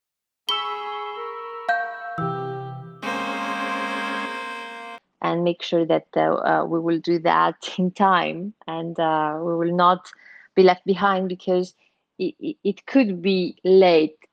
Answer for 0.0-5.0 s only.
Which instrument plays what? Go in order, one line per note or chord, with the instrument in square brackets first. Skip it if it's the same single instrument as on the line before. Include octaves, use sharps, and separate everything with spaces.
[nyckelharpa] G#4 [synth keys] B5 C#6 E6 [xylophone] G7
[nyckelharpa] A#4
[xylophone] F5 G6
[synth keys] C3 E3 [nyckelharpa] G4 [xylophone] E6
[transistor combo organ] G#3 C4 C#4 [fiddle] A#3 C5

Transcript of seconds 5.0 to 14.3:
and make sure that uh, uh, we will do that in time and uh, we will not be left behind because it, it could be late